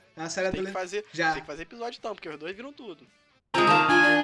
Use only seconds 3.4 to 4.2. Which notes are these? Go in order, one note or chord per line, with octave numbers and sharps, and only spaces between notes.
G#3 C4 F4 A#5
D#3 A#3 A5
D4 F4 G#5
D5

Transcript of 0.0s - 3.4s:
É uma série Tem que fazer, Já. tem que fazer episódio então, porque os dois viram tudo.